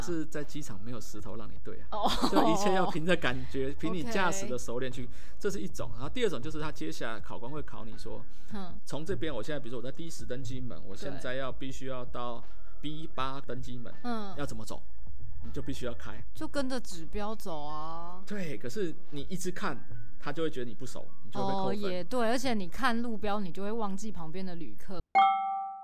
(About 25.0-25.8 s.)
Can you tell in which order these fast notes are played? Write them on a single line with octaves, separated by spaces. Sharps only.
G5 D6 E6